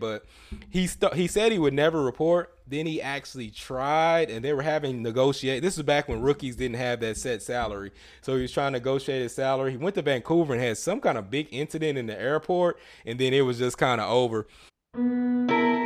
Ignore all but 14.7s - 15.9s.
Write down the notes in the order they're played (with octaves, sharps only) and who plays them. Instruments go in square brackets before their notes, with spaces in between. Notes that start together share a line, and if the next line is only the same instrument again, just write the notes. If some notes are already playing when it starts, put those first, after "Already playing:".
[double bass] B3
[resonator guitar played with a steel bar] E4 A#4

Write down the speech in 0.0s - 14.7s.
But he st- he said he would never report. Then he actually tried, and they were having negotiate. This was back when rookies didn't have that set salary, so he was trying to negotiate his salary. He went to Vancouver and had some kind of big incident in the airport, and then it was just kind of over.